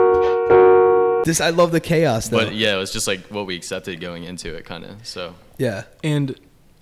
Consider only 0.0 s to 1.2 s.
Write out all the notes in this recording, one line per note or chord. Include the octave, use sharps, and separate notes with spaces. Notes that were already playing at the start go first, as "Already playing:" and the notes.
Already playing: F#4 A#4
F#4 A#4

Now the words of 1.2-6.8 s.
This I love the chaos though. But yeah, it was just like what we accepted going into it, kind of. So yeah, And